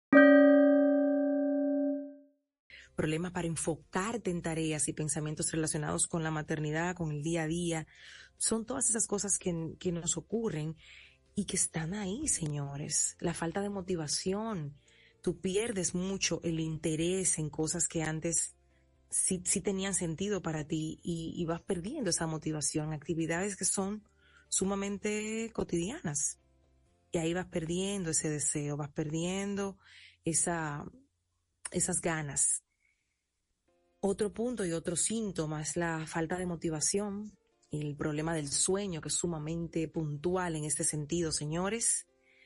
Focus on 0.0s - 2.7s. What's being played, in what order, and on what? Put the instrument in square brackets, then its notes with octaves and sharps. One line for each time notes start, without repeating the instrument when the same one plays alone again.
[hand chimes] C#4 D5 G6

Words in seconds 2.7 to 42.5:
problemas para enfocarte en tareas y pensamientos relacionados con la maternidad, con el día a día. Son todas esas cosas que, que nos ocurren y que están ahí, señores. La falta de motivación. Tú pierdes mucho el interés en cosas que antes sí, tenían sentido para ti y, vas perdiendo esa motivación, actividades que son sumamente cotidianas. Y ahí vas perdiendo ese deseo, vas perdiendo esa, esas ganas. Otro punto y otro síntoma es la falta de motivación, el problema del sueño, que es sumamente puntual en este sentido, señores